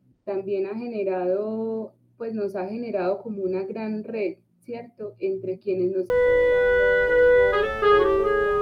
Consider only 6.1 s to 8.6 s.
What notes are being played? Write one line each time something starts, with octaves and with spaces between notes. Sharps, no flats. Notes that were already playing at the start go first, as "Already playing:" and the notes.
Already playing: B4
A2
G3
G3
A2
G3
G#4
A2 A4
G#4
A2
F#4
G4
A2
G#4
G3